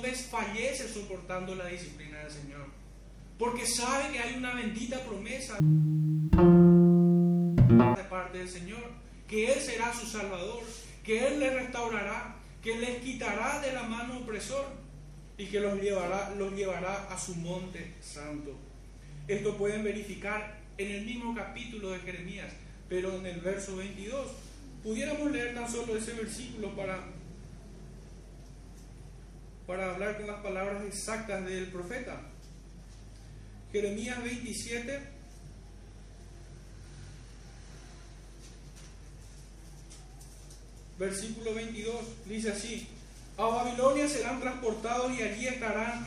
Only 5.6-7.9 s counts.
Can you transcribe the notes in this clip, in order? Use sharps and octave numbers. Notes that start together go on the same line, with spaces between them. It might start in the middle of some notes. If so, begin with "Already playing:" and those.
Already playing: D#3
E3
F3
B2
A#2
B2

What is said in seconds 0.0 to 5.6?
desfallece soportando la disciplina del Señor. Porque sabe que hay una bendita promesa